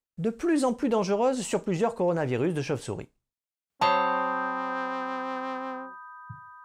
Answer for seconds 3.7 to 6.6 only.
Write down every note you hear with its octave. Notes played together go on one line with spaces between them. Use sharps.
F#3 C4 C5 C#5 A5 B5 D#6 G6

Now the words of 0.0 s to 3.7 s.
de plus en plus dangereuses sur plusieurs coronavirus de chauve-souris.